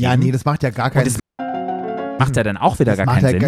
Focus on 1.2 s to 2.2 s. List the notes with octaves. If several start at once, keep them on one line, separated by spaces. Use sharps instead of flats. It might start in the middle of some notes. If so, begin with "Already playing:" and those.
C4 F5
F#5
F#3 F5
F#3 F#5
F#5
A3 F5
C#4 F5